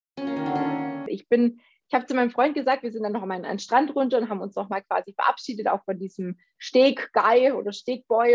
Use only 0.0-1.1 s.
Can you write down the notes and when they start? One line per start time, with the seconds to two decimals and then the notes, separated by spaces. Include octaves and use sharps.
0.17 C#4
0.27 A#3
0.36 D#3
0.46 D3
0.55 C#4